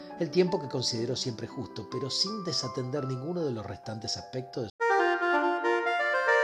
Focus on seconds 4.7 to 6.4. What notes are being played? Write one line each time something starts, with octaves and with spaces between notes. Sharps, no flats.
A#4
G4
F4
F4
D4
F4
F4 A#4
F5
D5
C5
A#4 D5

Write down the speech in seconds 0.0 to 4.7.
el tiempo que consideró siempre justo, pero sin desatender ninguno de los restantes aspectos de